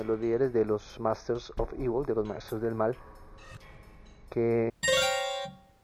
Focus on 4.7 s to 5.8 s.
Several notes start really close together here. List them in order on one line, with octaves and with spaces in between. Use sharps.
A#5 C5 C#5 F5 G5